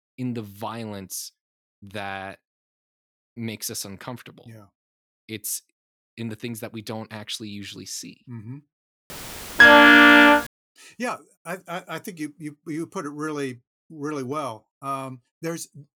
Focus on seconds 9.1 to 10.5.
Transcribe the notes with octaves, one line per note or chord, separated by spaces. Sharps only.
A#3 D4 G#6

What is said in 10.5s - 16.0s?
Yeah, I, I, I think you, you you put it really really well. Um, there's